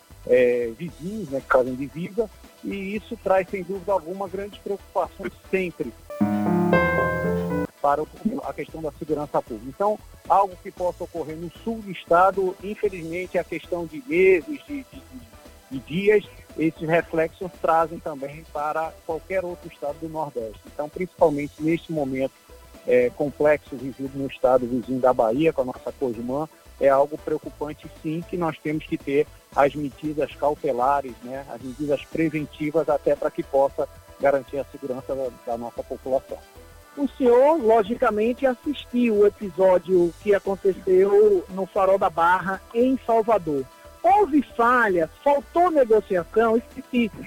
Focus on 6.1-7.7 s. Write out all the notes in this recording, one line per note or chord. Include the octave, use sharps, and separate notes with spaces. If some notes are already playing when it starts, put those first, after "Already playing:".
Already playing: D5
G#2
F3
E2 C5
B2 C5
F2 A4
D3 B4